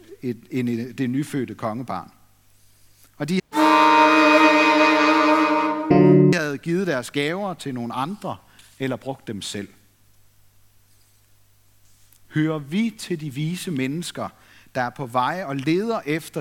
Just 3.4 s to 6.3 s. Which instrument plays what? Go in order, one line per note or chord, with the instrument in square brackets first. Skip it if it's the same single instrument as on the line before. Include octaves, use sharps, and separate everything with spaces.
[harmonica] D3 G#3 A#4 [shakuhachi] D#4
[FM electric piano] D3 F#3 F4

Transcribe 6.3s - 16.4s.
havde givet deres gaver til nogle andre, eller brugt dem selv. Hører vi til de vise mennesker, der er på vej og leder efter